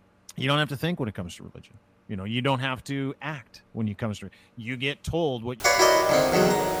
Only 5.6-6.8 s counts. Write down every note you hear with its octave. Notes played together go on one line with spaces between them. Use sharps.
G4 B4 C#5 D5 F5 F#5
E4 F#4 G4 A#4 D5 D#5
D3 D#3 C4
E2 D3 D#3 F#3
A#5